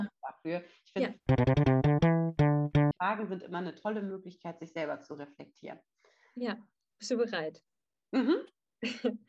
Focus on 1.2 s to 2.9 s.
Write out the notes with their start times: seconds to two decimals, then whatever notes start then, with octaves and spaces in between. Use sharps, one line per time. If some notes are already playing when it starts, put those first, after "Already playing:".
1.29 C3
1.38 B2
1.47 C3
1.57 D3
1.66 C3
1.84 D3
2.02 E3
2.39 D3
2.75 D3